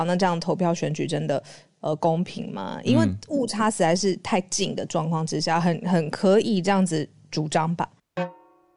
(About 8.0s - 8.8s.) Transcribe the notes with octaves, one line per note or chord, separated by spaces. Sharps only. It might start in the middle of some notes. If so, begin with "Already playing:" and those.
F3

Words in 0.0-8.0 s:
那这样投票选举真的呃公平吗？因为误差实在是太近的状况之下，很很可以这样子主张吧？